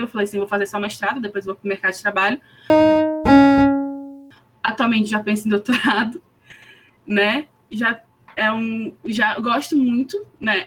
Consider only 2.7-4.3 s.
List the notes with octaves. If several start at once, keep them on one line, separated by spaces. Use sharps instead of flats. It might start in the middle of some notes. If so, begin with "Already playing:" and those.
Already playing: D#4
C#4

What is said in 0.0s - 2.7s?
Eu falei assim: vou fazer só mestrado, depois vou para o mercado de trabalho.